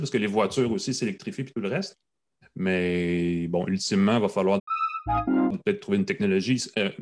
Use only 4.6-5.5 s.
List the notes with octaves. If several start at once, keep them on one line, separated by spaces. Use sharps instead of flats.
D#6 E6
A1 D#4 F5 G#5 D#6
G3 C4 D#4 F4 F5